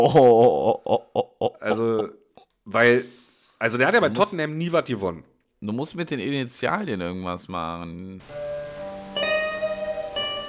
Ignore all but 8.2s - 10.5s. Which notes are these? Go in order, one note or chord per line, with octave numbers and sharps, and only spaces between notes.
D3
G2
D5
A2 D#5
G2
G2
A2 D5